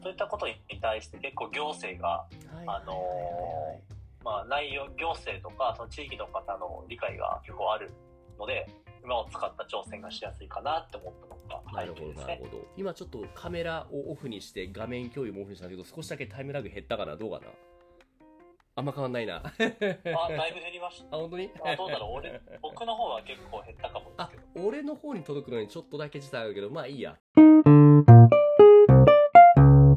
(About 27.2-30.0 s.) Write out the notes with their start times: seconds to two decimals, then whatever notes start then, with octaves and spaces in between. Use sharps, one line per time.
27.37 D#4
27.66 D3
28.08 A#2
28.32 D5
28.59 G#4
28.89 C2
29.08 D5
29.35 F5
29.57 C#2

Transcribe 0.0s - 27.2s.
そういったことに対して結構行政が、はいあのまあ内容、行政とか、その地域の方の理解が結構あるので、馬を使った挑戦がしやすいかなって思ったのがなるほど。なるほど。今ちょっとカメラをオフにして画面共有もオフにしたけど、少しだけタイムラグ減ったかな？どうかな？あんま変わんないな。あ、あ、だいぶ減りました。本当に？あどうだろう？俺、僕の方は結構減ったかもですあけど。、俺の方に届くのにちょっとだけ時差あるけど、まあいいや。